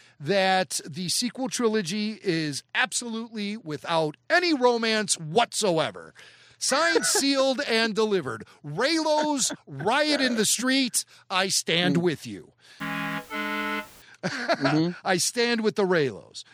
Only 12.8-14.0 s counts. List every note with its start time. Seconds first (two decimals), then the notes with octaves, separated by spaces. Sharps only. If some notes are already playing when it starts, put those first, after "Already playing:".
Already playing: E3 G#3 C#4
13.29 G#3 D4 A4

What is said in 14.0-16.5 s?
Mm-hmm. I stand with the Reylos.